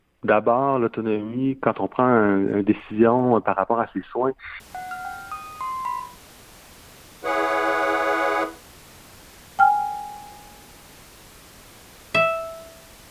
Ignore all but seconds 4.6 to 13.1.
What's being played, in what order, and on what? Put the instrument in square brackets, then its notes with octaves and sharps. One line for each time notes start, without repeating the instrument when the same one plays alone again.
[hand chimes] F#5
F6
G5
D#6
C6
B5
[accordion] E4 G#4 B4 C#5 F#5
[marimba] G5 G#5 F6
[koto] E5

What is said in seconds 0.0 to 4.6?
d'abord l'autonomie quand on prend une décision par rapport à ses soins